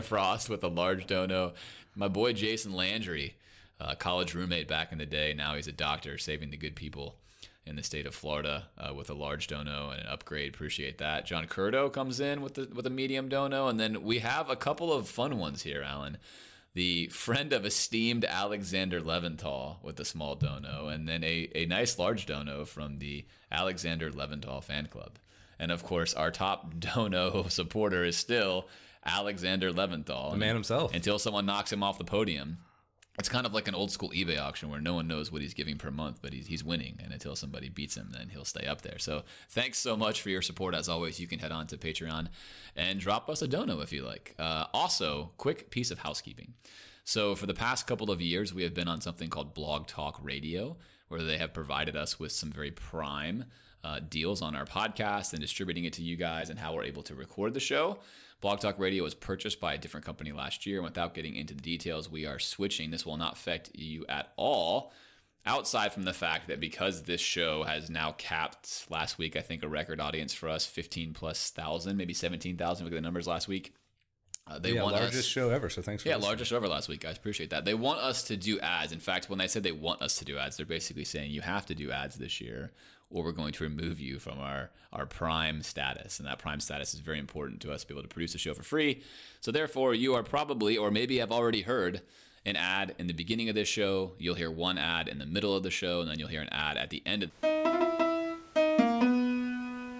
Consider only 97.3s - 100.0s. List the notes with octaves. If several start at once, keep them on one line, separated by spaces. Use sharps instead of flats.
D#4
E4
F4
E4
E4
D#4
A#3
B3